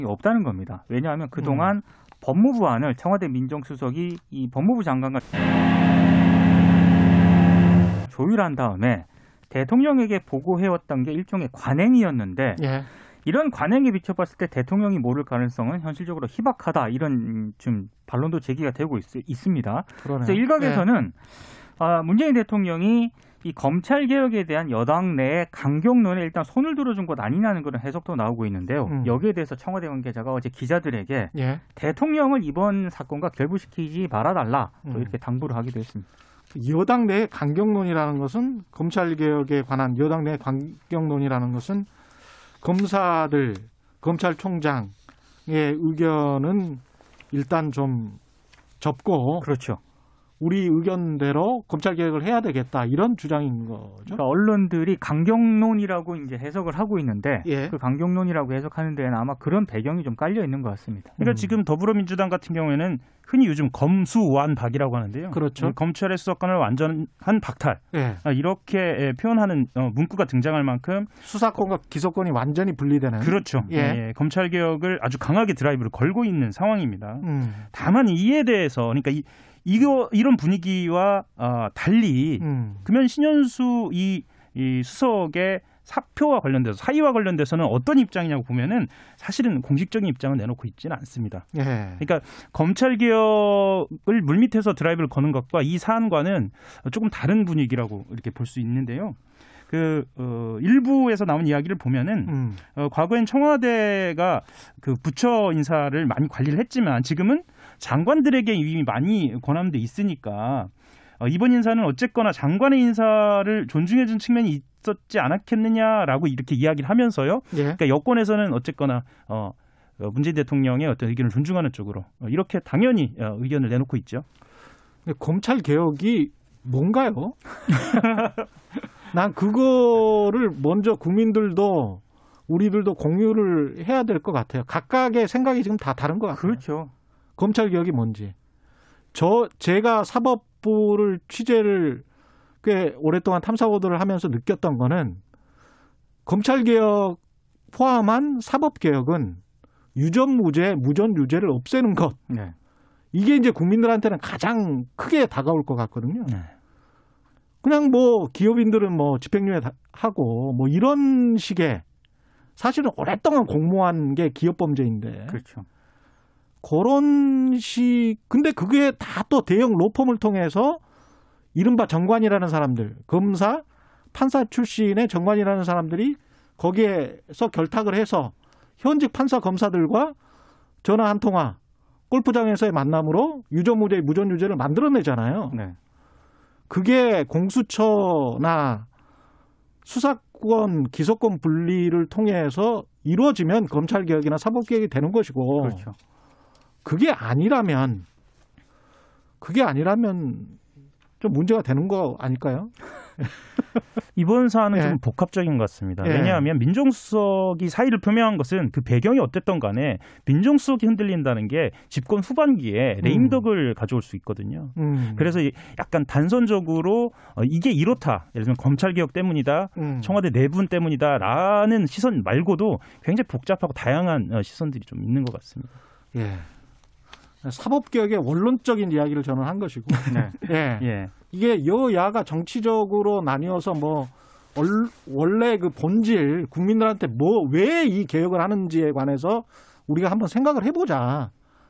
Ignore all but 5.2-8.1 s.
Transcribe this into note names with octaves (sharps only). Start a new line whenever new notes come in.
F2 G#2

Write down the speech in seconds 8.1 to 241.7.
조율한 다음에 대통령에게 보고해왔던 게 일종의 관행이었는데 예. 이런 관행에 비춰봤을 때 대통령이 모를 가능성은 현실적으로 희박하다 이런 좀 반론도 제기가 되고 있, 습니다. 그래서 일각에서는 아, 문재인 대통령이 이 검찰 개혁에 대한 여당 내의 강경론에 일단 손을 들어준 것 아니냐는 그런 해석도 나오고 있는데요. 음. 여기에 대해서 청와대 관계자가 어제 기자들에게 예. 예. 대통령을 이번 사건과 결부시키지 말아달라 또 음. 이렇게 당부를 하기도 했습니다. 여당 내 강경론이라는 것은 검찰 개혁에 관한 여당 내 강경론이라는 것은 검사들 검찰총장의 의견은 일단 좀 접고 그렇죠. 우리 의견대로 검찰 개혁을 해야 되겠다 이런 주장인 거죠. 그러니까 언론들이 강경론이라고 이제 해석을 하고 있는데 예. 그 강경론이라고 해석하는 데는 아마 그런 배경이 좀 깔려 있는 것 같습니다. 그러니까 음. 지금 더불어민주당 같은 경우에는 흔히 요즘 검수완박이라고 하는데요. 그렇죠. 이 검찰의 수사권을 완전한 박탈 예. 아, 이렇게 에, 표현하는 어, 문구가 등장할 만큼 수사권과 기소권이 완전히 분리되는. 그렇죠. 예. 예, 검찰 개혁을 아주 강하게 드라이브를 걸고 있는 상황입니다. 음. 다만 이에 대해서 그러니까 이 이거 이런 분위기와 어, 달리 음. 그러면 신현수 이, 이 수석의 사표와 관련돼서 사의와 관련돼서는 어떤 입장이냐고 보면은 사실은 공식적인 입장을 내놓고 있지는 않습니다. 예. 그러니까 검찰 개혁을 물밑에서 드라이브를 거는 것과 이 사안과는 조금 다른 분위기라고 이렇게 볼수 있는데요. 그 어, 일부에서 나온 이야기를 보면은 음. 어, 과거엔 청와대가 그 부처 인사를 많이 관리를 했지만 지금은 장관들에게 이미 많이 권한돼 있으니까 어, 이번 인사는 어쨌거나 장관의 인사를 존중해준 측면이 있었지 않았겠느냐라고 이렇게 이야기를 하면서요. 예. 그러니까 여권에서는 어쨌거나 어, 어, 문재인 대통령의 어떤 의견을 존중하는 쪽으로 어, 이렇게 당연히 어, 의견을 내놓고 있죠. 근데 검찰 개혁이 뭔가요? 난 그거를 먼저 국민들도 우리들도 공유를 해야 될것 같아요. 각각의 생각이 지금 다 다른 것 같아요. 그렇죠. 검찰 개혁이 뭔지. 저 제가 사법부를 취재를 꽤 오랫동안 탐사 보도를 하면서 느꼈던 거는 검찰 개혁 포함한 사법 개혁은 유전무죄, 무전유죄를 없애는 것. 네. 이게 이제 국민들한테는 가장 크게 다가올 것 같거든요. 네. 그냥 뭐 기업인들은 뭐 집행유예 다- 하고 뭐 이런 식의 사실은 오랫동안 공모한 게 기업 범죄인데 그렇죠. 그런 식 근데 그게 다또 대형 로펌을 통해서 이른바 정관이라는 사람들 검사 판사 출신의 정관이라는 사람들이 거기에서 결탁을 해서 현직 판사 검사들과 전화 한 통화 골프장에서의 만남으로 유전무죄 무전유죄를 만들어내잖아요. 네. 그게 공수처나 수사권 기소권 분리를 통해서 이루어지면 검찰 개혁이나 사법 개혁이 되는 것이고 그렇죠. 그게 아니라면 그게 아니라면 좀 문제가 되는 거 아닐까요? 이번 사안은 예. 좀 복합적인 것 같습니다. 예. 왜냐하면 민정수석이 사의를 표명한 것은 그 배경이 어땠던 간에 민정수석이 흔들린다는 게 집권 후반기에 레임덕을 가져올 수 있거든요. 음. 그래서 이- 약간 단선적으로 어, 이게 이렇다. 예를 들면 검찰 개혁 때문이다. 음. 청와대 내분 때문이다 라는 시선 말고도 굉장히 복잡하고 다양한 어, 시선들이 좀 있는 것 같습니다. 예. 사법 개혁의 원론적인 이야기를 저는 한 것이고 네. 예. 예. 이게 여야가 정치적으로 나뉘어서 뭐 얼- 원래 그 본질 국민들한테 뭐왜이 개혁을 하는지에 관해서 우리가 한번 생각을 해보자.